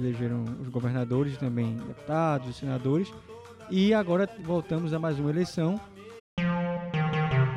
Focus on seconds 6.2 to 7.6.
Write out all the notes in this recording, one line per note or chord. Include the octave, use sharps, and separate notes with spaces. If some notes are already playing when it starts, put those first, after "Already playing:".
F3
D#3
D#3
C3